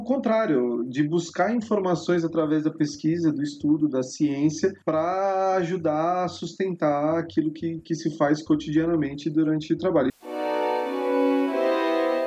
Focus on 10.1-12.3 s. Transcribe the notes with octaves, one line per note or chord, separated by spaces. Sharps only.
B3 D#4 F#4 A4 D5
C#4 F#4 B4
B3 E4 G4 C5 D#5